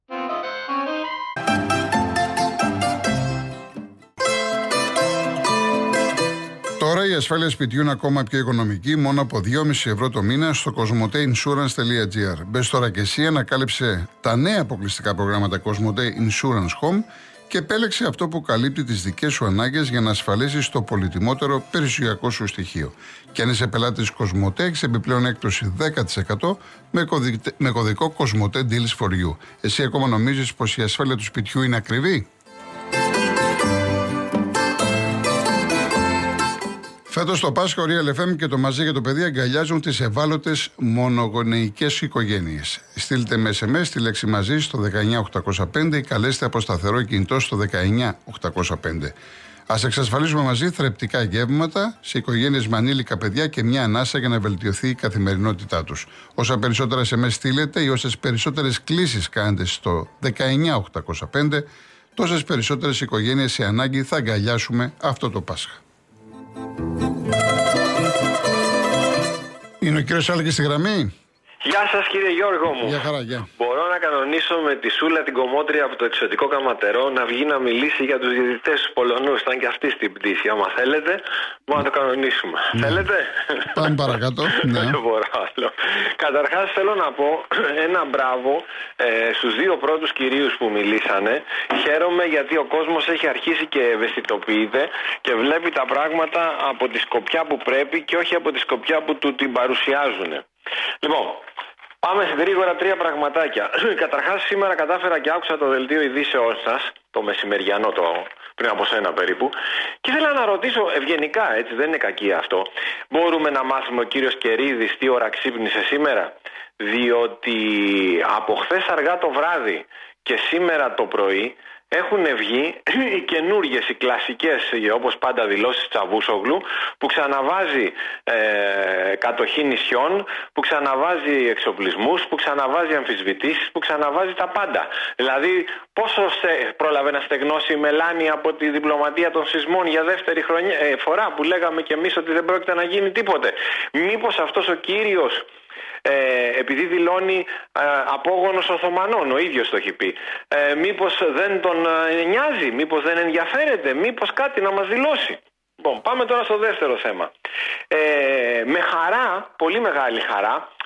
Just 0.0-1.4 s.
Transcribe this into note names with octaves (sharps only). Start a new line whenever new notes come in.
B3 C4 F4
F4 D#5 E5
C5 F#5
C4 C#4 C#5
D#4 C5
B5 C6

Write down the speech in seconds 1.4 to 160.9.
Τώρα η ασφάλεια σπιτιού είναι ακόμα πιο οικονομική, μόνο από 2,5 ευρώ το μήνα στο cosmoteinsurance.gr. Μπες τώρα και εσύ, ανακάλυψε τα νέα αποκλειστικά προγράμματα Cosmote Insurance Home και επέλεξε αυτό που καλύπτει τις δικές σου ανάγκες για να ασφαλίσεις το πολυτιμότερο περιουσιακό σου στοιχείο. Και αν είσαι πελάτης Cosmote, έχεις επιπλέον έκπτωση 10% με, κωδικ- με κωδικό Cosmote Deals for You. Εσύ ακόμα νομίζεις πως η ασφάλεια του σπιτιού είναι ακριβή; Φέτος το Πάσχα, ο Real FM και το Μαζί για το Παιδί αγκαλιάζουν τις ευάλωτες μονογονεϊκές οικογένειες. Στείλτε με SMS τη λέξη Μαζί στο 19805 ή καλέστε από σταθερό κινητό στο 19805. Α εξασφαλίσουμε μαζί θρεπτικά γεύματα σε οικογένειες με ανήλικα παιδιά και μια ανάσα για να βελτιωθεί η καθημερινότητά τους. Όσα περισσότερα SMS στείλετε ή όσες περισσότερες κλήσεις κάνετε στο 19805, τόσες περισσότερες οικογένειες σε ανάγκη θα αγκαλιάσουμε αυτό το Πάσχα. Είναι ο κύριος Άλκη στη γραμμή; Γεια σας κύριε Γιώργο μου. Γεια χαρά, γεια. Μπορώ να κανονίσω με τη Σούλα την κομμότρια από το εξωτικό καματερό να βγει να μιλήσει για τους διαιτητές τους Πολωνούς. Ήταν και αυτή στην πτήση. Άμα θέλετε, μπορούμε να το κανονίσουμε. Θέλετε; Πάμε παρακάτω, ναι. Δεν μπορώ άλλο. Καταρχάς θέλω να πω ένα μπράβο ε, στους δύο πρώτους κυρίους που μιλήσανε. Χαίρομαι γιατί ο κόσμος έχει αρχίσει και ευαισθητοποιείται και βλέπει τα πράγματα από τη σκοπιά που πρέπει και όχι από τη σκοπιά που του την παρουσιάζουν. Λοιπόν, Πάμε γρήγορα τρία πραγματάκια. Καταρχάς, σήμερα κατάφερα και άκουσα το δελτίο ειδήσεών σας, το μεσημεριανό, το πριν από σένα περίπου, και ήθελα να ρωτήσω ευγενικά, έτσι δεν είναι κακή αυτό. Μπορούμε να μάθουμε ο κύριος Κερίδης τι ώρα ξύπνησε σήμερα, διότι από χθες αργά το βράδυ και σήμερα το πρωί έχουν βγει οι καινούριε, οι κλασικές, όπως πάντα δηλώσεις Τσαβούσογλου, που ξαναβάζει ε, κατοχή νησιών, που ξαναβάζει εξοπλισμούς, που ξαναβάζει αμφισβητήσεις, που ξαναβάζει τα πάντα. Δηλαδή, πόσο στε, πρόλαβε να στεγνώσει η Μελάνη από τη διπλωματία των σεισμών για δεύτερη χρονιά, ε, φορά που λέγαμε κι εμείς ότι δεν πρόκειται να γίνει τίποτε. Μήπως αυτός ο κύριος ε, επειδή δηλώνει ε, απόγονος Οθωμανών, ο ίδιος το έχει πει. Ε, μήπως δεν τον ε, νοιάζει, μήπως δεν ενδιαφέρεται, μήπως κάτι να μας δηλώσει. Λοιπόν, πάμε τώρα στο δεύτερο θέμα. Ε, με χαρά, πολύ μεγάλη χαρά,